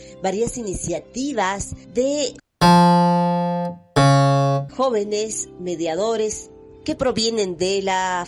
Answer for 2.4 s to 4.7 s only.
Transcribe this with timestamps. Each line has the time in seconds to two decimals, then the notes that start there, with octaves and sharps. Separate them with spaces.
2.62 F3
3.97 C#3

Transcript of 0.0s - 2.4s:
varias iniciativas de